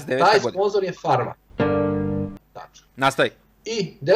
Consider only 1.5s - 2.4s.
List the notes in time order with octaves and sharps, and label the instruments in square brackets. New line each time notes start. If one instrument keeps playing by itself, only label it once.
[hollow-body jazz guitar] G2 D3 A#3